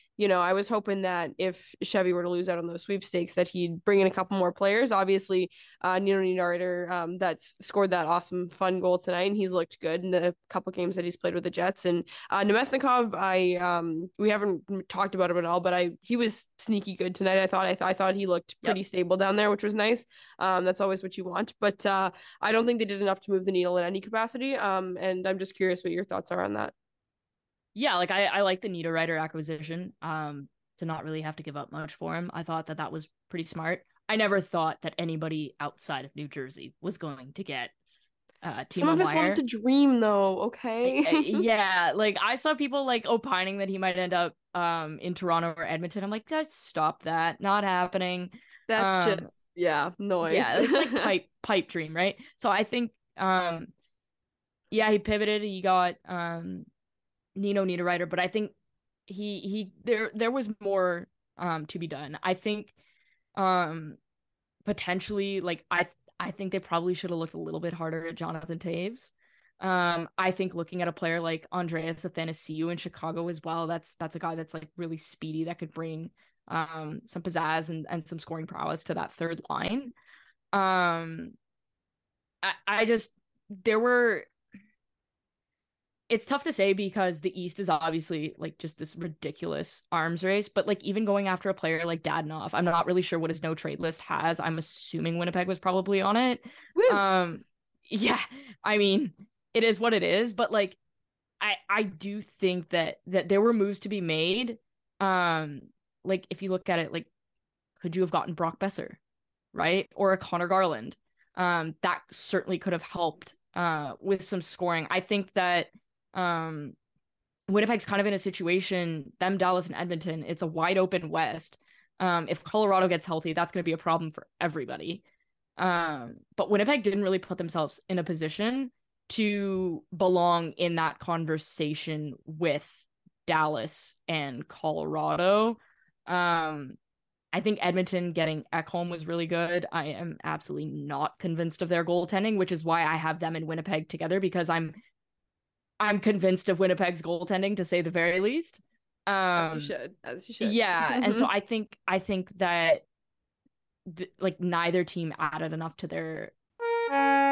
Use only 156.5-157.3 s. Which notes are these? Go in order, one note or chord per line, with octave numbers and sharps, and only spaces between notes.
A#4
C#4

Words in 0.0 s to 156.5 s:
you know, I was hoping that if Chevy were to lose out on those sweepstakes, that he'd bring in a couple more players. Obviously, uh, Nino Niederreiter um, that scored that awesome, fun goal tonight, and he's looked good in the couple games that he's played with the Jets. And uh, Namestnikov, I um, we haven't talked about him at all, but I he was sneaky good tonight. I thought I, th- I thought he looked pretty yep. stable down there, which was nice. Um, that's always what you want, but uh, I don't think they did enough to move the needle in any capacity. Um, and I'm just curious what your thoughts are on that yeah, like I, I like the Niederreiter acquisition. Um, to not really have to give up much for him. I thought that that was pretty smart. I never thought that anybody outside of New Jersey was going to get uh, Some of us wanted to dream, though. Okay. yeah, like I saw people like opining that he might end up um in Toronto or Edmonton. I'm like, stop that. Not happening. That's um, just yeah, noise. Yeah, it's like pipe pipe dream, right? So I think um yeah, he pivoted. He got um Nino Niederreiter, but I think he he there there was more um to be done. I think um potentially like I I think they probably should have looked a little bit harder at Jonathan Toews. Um, I think looking at a player like Andreas Athanasiou in Chicago as well, that's that's a guy that's like really speedy that could bring um some pizzazz and, and some scoring prowess to that third line. Um I, I just there were it's tough to say because the East is obviously like just this ridiculous arms race. But like even going after a player like Dadonov, I'm not really sure what his no trade list has. I'm assuming Winnipeg was probably on it. Woo! Um, yeah, I mean, it is what it is. But like, I I do think that that there were moves to be made. Um, like if you look at it, like could you have gotten Brock Boeser, right, or a Conor Garland? Um, that certainly could have helped uh with some scoring. I think that um, Winnipeg's kind of in a situation, them, Dallas, and Edmonton, it's a wide open West. Um, if Colorado gets healthy, that's going to be a problem for everybody. Um, but Winnipeg didn't really put themselves in a position to belong in that conversation with Dallas and Colorado. Um, I think Edmonton getting Ekholm was really good. I am absolutely not convinced of their goaltending, which is why I have them in Winnipeg together because I'm I'm convinced of Winnipeg's goaltending to say the very least. Um, as you should, as you should. Yeah, and so I think I think that th- like neither team added enough to their